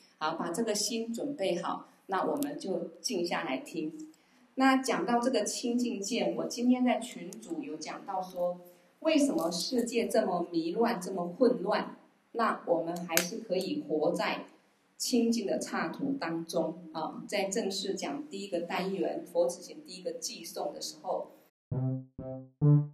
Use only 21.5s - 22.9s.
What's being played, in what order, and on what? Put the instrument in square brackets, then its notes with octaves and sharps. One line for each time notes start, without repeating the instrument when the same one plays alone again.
[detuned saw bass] B2
C3
C3
D3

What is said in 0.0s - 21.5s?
好，把这个心准备好，那我们就静下来听。那讲到这个清净见，我今天在群组有讲到说，为什么世界这么迷乱，这么混乱？那我们还是可以活在清净的刹土当中啊！在正式讲第一个单元佛子行第一个偈颂的时候，